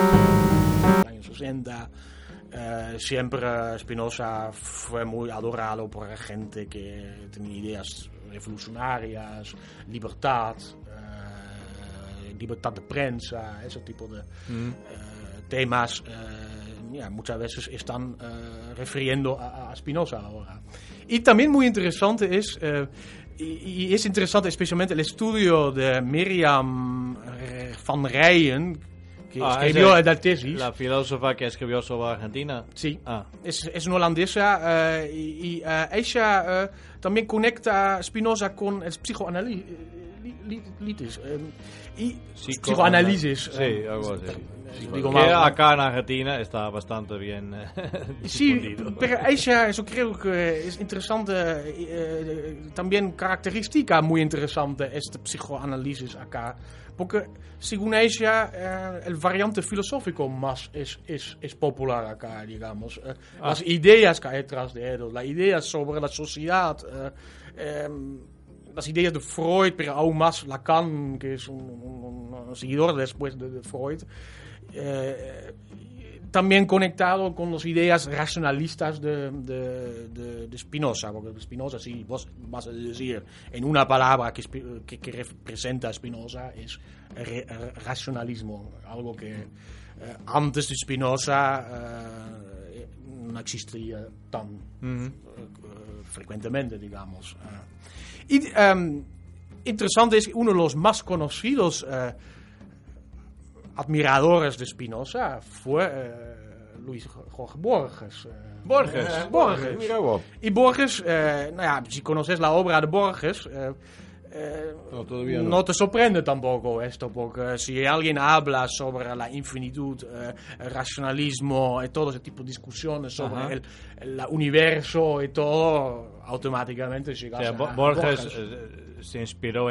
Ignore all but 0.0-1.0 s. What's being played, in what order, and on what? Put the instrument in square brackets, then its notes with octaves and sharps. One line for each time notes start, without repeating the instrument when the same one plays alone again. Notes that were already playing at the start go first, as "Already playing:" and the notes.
Already playing: [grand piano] F#3 G3
[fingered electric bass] A1 G#2 D#3 [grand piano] F#3
[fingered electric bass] A1 G2 D#3
[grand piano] F#3
G3